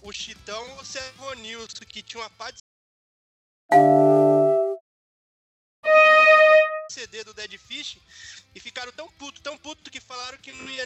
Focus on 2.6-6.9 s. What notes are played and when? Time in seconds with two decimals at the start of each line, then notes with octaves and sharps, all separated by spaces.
3.72 D3 D4 G4 E5 F5
5.88 D#5